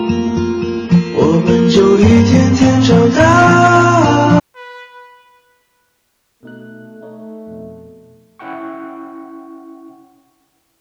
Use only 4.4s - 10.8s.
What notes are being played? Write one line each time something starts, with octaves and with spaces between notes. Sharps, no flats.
B4
B2 A3 D#4 F#6
A3 D#4 C#5
F2 B2
C#4 E4 F#5 G5 C#6